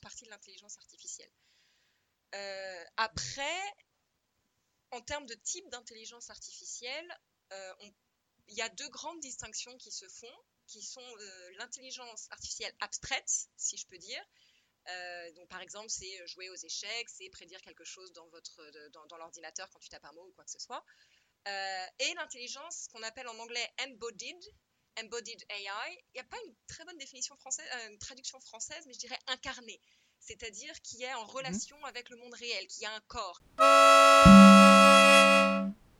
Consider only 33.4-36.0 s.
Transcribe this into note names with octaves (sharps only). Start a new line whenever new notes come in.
C#4 E5
G3